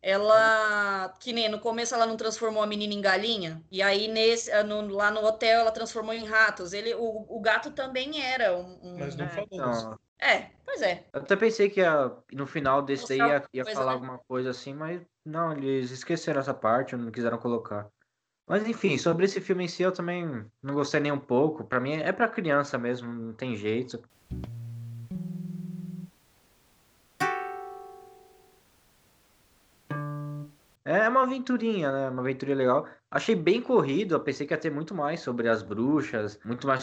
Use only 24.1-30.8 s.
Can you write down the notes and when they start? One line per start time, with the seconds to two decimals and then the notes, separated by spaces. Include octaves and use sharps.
24.31 C#2 B2 F#3 D4
24.47 A#2
25.11 E3 F#3
27.20 F#4 G4 A4
29.91 D3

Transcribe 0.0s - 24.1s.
Ela que nem no começo ela não transformou a menina em galinha e aí nesse ah, no- lá no hotel ela transformou em ratos. Ele o, o gato também era um, um- Mas não É, falou então, é, pois é. Eu até pensei que ia, no final desse aí Mostrar ia, ia falar né? alguma coisa assim, mas não, eles esqueceram essa parte, não quiseram colocar. Mas enfim, sobre esse filme em si eu também não gostei nem um pouco. Pra mim é pra criança mesmo, não tem jeito.